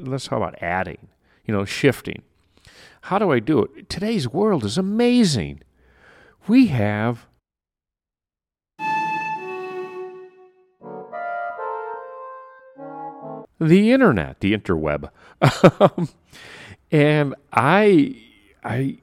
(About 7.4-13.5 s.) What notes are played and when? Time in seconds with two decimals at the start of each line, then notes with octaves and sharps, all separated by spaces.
8.81 A5
9.39 F#4
10.82 D3 F#3 A#3 B3
11.13 D5 D#5 F5 B5
11.58 A4 A#4 C5
11.95 C5
12.78 D#3 C#4
13.22 D#3 A3 C4